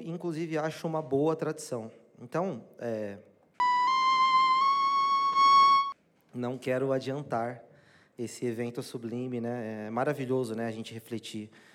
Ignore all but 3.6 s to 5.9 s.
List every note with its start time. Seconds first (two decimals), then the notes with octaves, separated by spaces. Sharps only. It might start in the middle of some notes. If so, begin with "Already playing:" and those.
Already playing: B5
3.87 C6
4.61 C#6
5.36 C#6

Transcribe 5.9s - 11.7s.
não quero adiantar esse evento sublime, né? É maravilhoso, né? A gente refletir